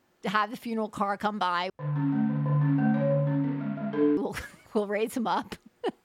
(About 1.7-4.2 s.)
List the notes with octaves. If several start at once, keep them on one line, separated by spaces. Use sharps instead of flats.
D3
C#4
A3
D3
D3
C#4
A3
D3 C#5
D3
C#4
B3
G#3
G#3
D4 A4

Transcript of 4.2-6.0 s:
We'll we'll raise them up.